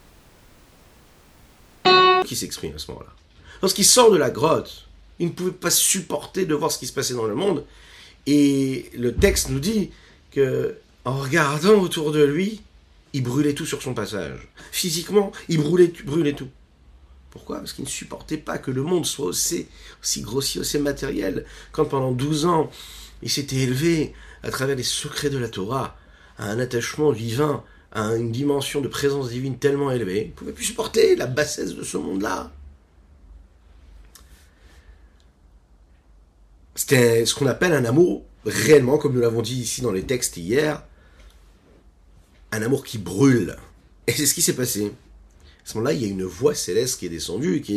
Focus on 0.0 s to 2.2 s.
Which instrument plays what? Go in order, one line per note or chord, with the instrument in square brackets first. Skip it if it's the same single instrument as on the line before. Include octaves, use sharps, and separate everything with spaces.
[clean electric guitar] F#4